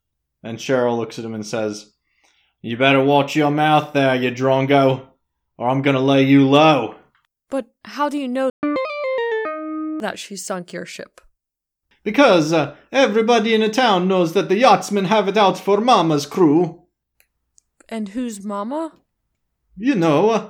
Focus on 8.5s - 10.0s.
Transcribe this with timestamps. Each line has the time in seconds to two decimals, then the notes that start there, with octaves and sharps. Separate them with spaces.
8.63 D4
8.76 C5
8.85 D#5
8.90 D5
9.04 C5
9.18 A#4
9.32 A4
9.45 D#4